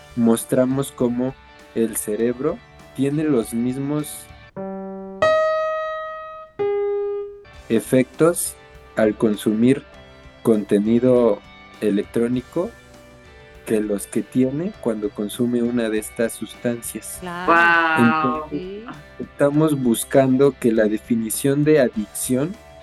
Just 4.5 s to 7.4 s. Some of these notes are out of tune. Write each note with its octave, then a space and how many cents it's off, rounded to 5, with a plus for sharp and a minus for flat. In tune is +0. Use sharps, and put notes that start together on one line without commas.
G3 -30
D#5 +20
G#4 -40